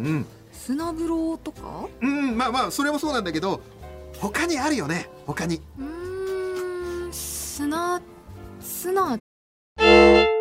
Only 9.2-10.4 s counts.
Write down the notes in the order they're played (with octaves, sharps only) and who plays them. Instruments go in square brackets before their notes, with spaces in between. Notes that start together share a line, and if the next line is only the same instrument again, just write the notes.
[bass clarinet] C#2 [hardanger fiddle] A4 F5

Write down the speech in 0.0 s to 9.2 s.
ん砂風呂とか？うんまあまあそれもそうなんだけど他にあるよね他に。うん砂砂